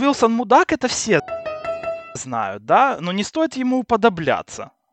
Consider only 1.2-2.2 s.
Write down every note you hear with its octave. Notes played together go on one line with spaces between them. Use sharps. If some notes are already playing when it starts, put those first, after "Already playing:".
Already playing: F#5
E5
D#5
E5
E5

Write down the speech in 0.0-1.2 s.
Уилсон мудак, это все